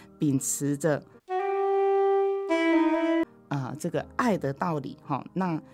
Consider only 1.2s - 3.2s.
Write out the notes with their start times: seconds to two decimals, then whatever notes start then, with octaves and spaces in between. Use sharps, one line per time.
1.30 F#4
1.40 G4
2.50 E4
2.73 D#4
2.94 E4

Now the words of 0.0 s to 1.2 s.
秉持着